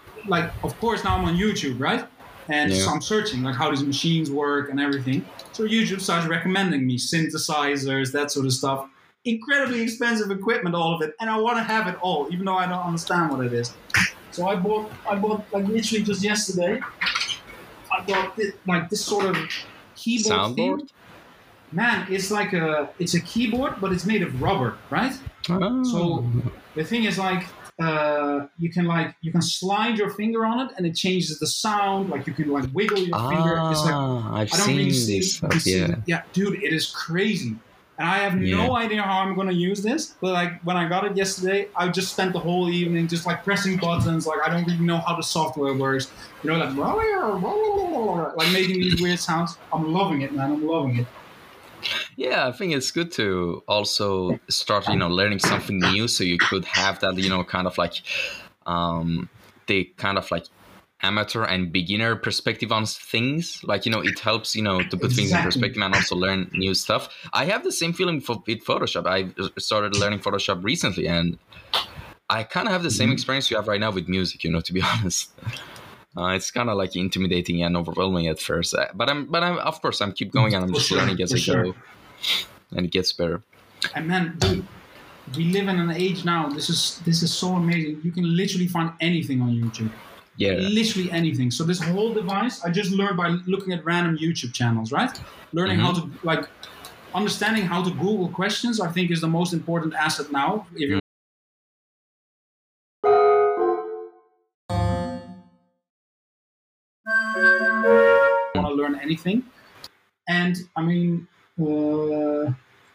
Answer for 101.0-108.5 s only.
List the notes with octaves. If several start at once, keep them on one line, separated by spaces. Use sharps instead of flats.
G#4 B4 F5 F#5 D#6
F4 A4 F#5
D#2 G#2 F3
F#3 B3
A3 G6
F#4 C#5
A3
A#4 C#5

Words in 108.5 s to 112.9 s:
want to learn anything. And I mean. Uh,